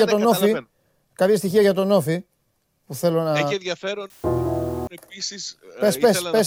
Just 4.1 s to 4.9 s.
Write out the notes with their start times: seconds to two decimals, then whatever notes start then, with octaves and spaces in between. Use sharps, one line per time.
4.24 E2 B2 F4
4.45 E4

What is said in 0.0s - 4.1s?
για ναι, τον Όφη. καταλαβαίνω. Κάποια στοιχεία για τον Όφη που θέλω να... Έχει ενδιαφέρον